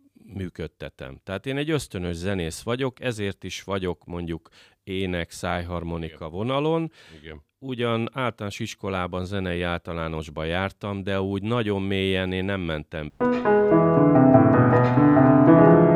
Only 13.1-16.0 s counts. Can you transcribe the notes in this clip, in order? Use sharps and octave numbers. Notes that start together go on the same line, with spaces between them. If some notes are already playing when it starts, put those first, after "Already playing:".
B3
G#3
E3
D3
C3
A2
B2
B2
D3
C3
D3
E3
G#3
F3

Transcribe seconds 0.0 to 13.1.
működtetem. Tehát én egy ösztönös zenész vagyok, ezért is vagyok mondjuk ének, szájharmonika vonalon. Igen. Ugyan általános iskolában zenei általánosba jártam, de úgy nagyon mélyen én nem mentem